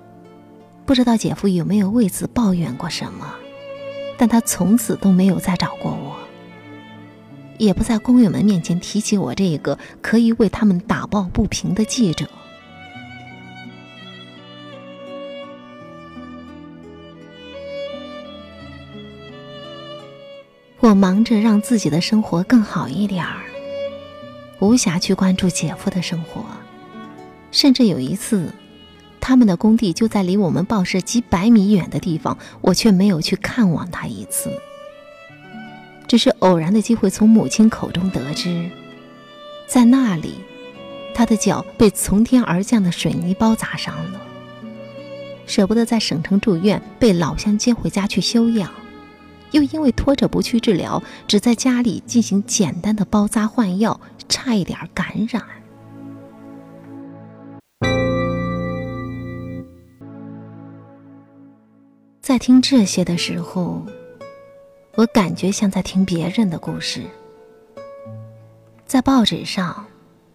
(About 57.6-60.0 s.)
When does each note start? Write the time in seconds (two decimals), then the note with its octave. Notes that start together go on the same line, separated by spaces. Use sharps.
57.81 A#1 F2 C4 D6 B6